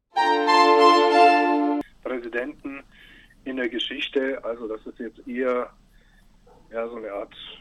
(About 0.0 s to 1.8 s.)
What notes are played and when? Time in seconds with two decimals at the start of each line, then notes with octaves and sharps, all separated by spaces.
0.16 D4 F4 A4 G5 A#5
0.47 A5 C6
0.79 A5 C6
1.10 F5 A5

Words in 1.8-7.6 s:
Präsidenten in der Geschichte. Also das ist jetzt eher ja, so eine Art